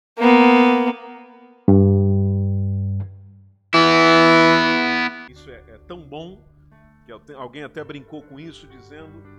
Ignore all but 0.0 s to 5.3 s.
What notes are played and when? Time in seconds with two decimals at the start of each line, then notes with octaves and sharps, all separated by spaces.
0.18 A#3 B3
1.68 G2
3.74 E3 B3 E4